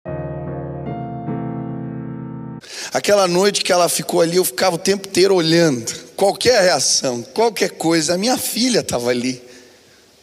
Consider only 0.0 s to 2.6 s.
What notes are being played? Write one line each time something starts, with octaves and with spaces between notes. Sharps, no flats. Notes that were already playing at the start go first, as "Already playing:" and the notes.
D#2 C#3 F3 D#5
D#2 C#3 F3
C3 E3 A3 F5
C3 E3 A3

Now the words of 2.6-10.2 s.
Aquela noite que ela ficou ali, eu ficava o tempo inteiro olhando. Qualquer reação, qualquer coisa, a minha filha estava ali.